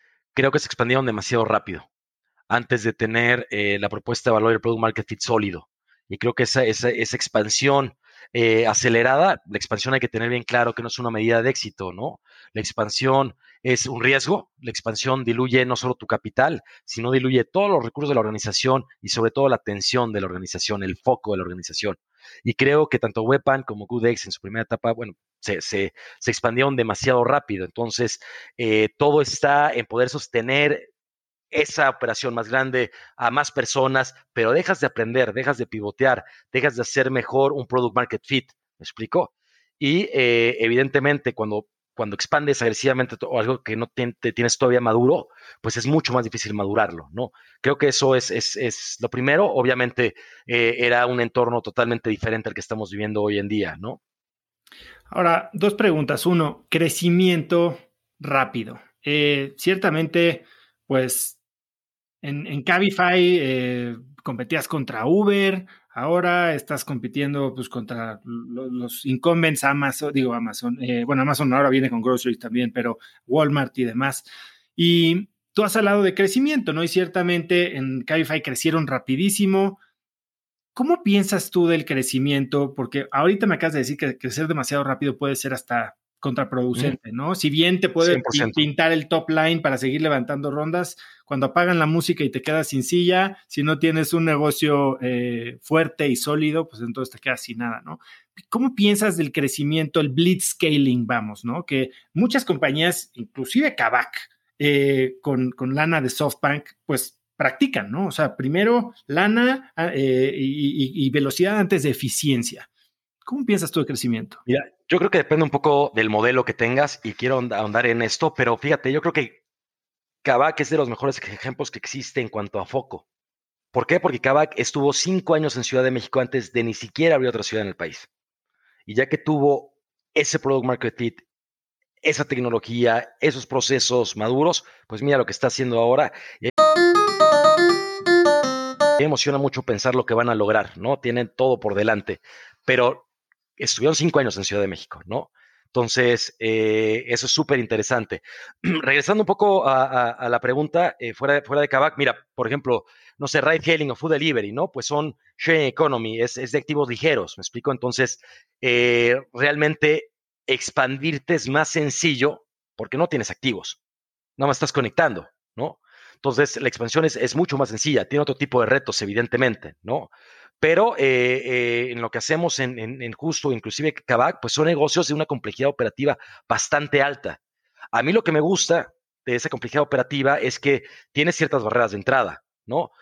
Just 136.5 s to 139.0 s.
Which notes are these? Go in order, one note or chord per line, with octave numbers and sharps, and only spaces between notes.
D#4
F4
G#4
G4
D#4
D4
D#4
F4
G4
F4
D4
C4
D4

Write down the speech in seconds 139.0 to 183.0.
me emociona mucho pensar lo que van a lograr, ¿no? Tienen todo por delante, pero estuvieron cinco años en Ciudad de México, ¿no? Entonces, eh, eso es súper interesante. Regresando un poco a, la pregunta, eh, fuera, fuera de Kavak, mira, por ejemplo, no sé, ride hailing o food delivery, ¿no? Pues son sharing economy, es, de activos ligeros, ¿me explico? Entonces, eh, realmente expandirte es más sencillo porque no tienes activos, nada más estás conectando. Entonces, la expansión es, es, mucho más sencilla, tiene otro tipo de retos, evidentemente, ¿no? Pero eh, eh, en lo que hacemos en, en, Justo, inclusive Kavak, pues son negocios de una complejidad operativa bastante alta. A mí lo que me gusta de esa complejidad operativa es que tiene ciertas barreras de entrada, ¿no?